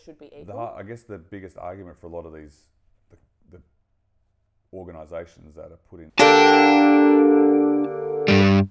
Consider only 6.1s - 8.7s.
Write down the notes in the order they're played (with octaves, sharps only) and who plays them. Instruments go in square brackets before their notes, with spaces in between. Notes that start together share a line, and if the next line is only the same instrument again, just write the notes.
[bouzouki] D3 A#3 G4 [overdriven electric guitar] D4 A5
[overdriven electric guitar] G2 G3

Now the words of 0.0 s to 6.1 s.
should be equal har- I guess the biggest argument for a lot of these the, the organisations that are putting